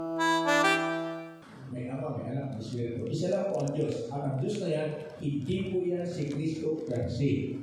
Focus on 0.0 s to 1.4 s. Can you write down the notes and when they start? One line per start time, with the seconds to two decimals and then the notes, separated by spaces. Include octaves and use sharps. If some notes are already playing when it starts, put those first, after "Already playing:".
Already playing: E3
0.19 E4
0.46 D4
0.64 G4